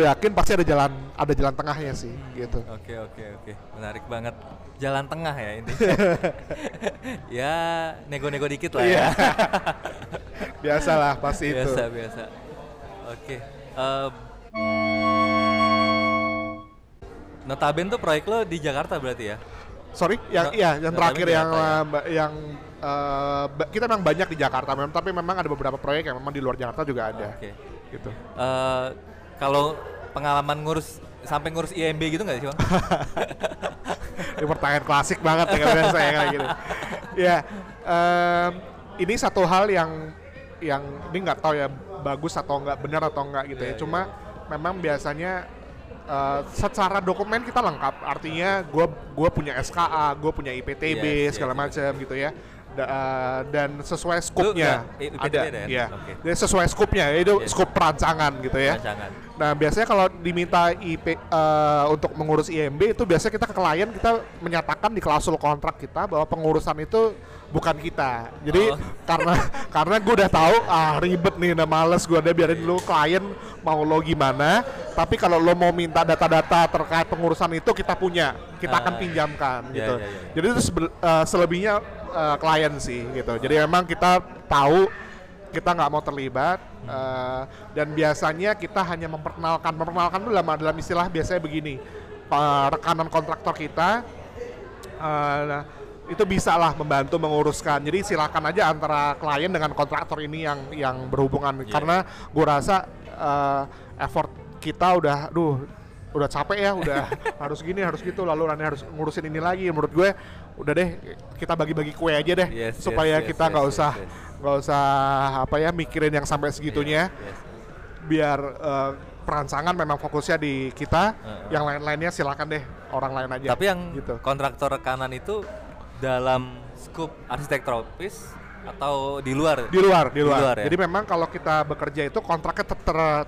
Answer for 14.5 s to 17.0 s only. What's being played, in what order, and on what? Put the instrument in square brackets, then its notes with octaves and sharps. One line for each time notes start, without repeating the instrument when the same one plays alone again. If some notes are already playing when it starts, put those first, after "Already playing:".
[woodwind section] G#2 A3 C#6